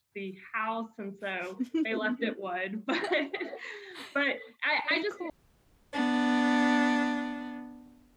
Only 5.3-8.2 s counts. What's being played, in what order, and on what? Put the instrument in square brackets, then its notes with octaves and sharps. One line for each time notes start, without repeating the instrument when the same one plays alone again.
[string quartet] B3 D4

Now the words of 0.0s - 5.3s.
the house, and so they left it wood. But but I, I just cool.